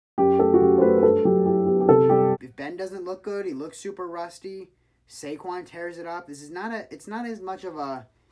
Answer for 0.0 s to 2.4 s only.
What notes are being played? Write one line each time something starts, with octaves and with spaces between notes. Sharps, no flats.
F#2 G4
A3 A4
F#4
F#2 G4
C5
A3 B4
B4
G2 A4
F#3 G4
E4 G4
B3 G4
G4
C3 A4
G3 G4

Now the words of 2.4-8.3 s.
If Ben doesn't look good, he looks super rusty. Saquon tears it up. This is not a. It's not as much of a